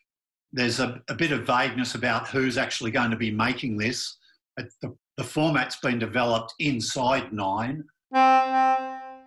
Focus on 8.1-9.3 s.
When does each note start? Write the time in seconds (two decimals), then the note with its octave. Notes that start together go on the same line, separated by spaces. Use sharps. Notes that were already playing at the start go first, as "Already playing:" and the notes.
8.14 C4
8.49 C4